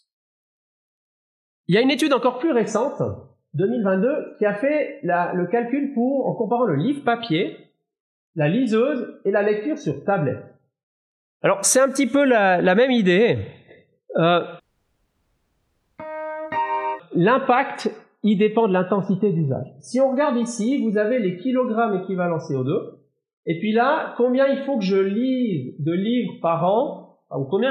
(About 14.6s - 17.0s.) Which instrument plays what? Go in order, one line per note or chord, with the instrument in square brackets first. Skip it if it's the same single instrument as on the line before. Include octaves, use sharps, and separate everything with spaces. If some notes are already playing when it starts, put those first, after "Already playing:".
[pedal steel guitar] D#4
[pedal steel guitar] D#4 G4 C5 [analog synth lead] A#5